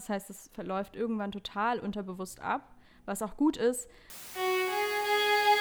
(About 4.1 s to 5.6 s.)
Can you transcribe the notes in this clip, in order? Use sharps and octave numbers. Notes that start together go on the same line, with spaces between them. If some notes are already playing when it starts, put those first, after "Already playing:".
F#4
G#4
G#4